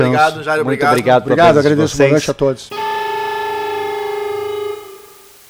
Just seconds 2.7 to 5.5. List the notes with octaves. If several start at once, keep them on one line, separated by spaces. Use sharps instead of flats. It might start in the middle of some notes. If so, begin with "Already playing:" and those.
G#4 A4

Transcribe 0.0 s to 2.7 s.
obrigado, Jair, Muito obrigado. obrigado, pela Obrigado, agradeço, boa vocês. noite a todos.